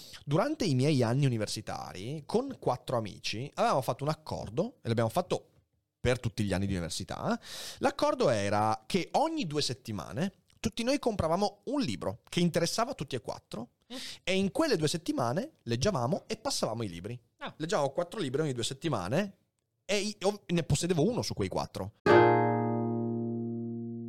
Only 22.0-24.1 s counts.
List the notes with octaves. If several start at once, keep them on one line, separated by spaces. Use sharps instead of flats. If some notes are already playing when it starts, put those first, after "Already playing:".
A#2 D4 D#4 G#4